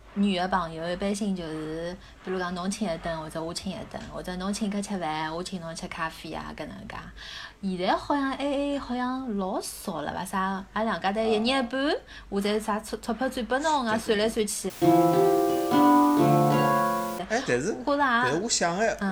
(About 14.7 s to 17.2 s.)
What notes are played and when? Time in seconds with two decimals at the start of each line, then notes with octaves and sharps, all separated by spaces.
14.82 E3 F3
15.11 F3 G4
15.49 D5
15.71 B3 D4
16.17 D3 F3 A3
16.50 B4 C#5 F5